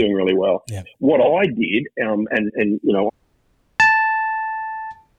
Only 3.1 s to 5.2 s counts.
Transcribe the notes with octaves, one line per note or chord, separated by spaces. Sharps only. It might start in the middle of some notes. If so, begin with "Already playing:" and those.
A5